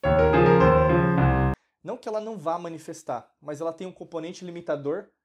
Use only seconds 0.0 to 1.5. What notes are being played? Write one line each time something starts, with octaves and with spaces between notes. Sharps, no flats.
D#2 C#5
A#4
C#3 F3 G#4
A#4
D#2 C5
C#3 F3
C2